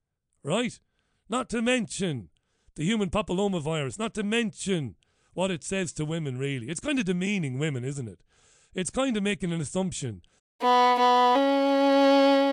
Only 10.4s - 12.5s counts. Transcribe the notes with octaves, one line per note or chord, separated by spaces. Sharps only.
B3
B3
C#4